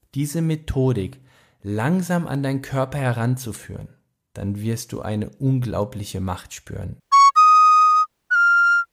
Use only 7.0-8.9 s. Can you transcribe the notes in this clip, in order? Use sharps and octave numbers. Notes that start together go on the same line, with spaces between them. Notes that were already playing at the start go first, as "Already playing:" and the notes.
C#6
D#6
F#6
F6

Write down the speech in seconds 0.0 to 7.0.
diese Methodik langsam an deinen Körper heranzuführen, dann wirst du eine unglaubliche Macht spüren.